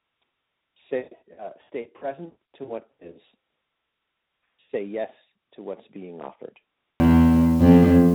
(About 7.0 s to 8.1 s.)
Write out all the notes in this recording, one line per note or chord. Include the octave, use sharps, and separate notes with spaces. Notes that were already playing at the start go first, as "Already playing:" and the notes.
Already playing: E2
F2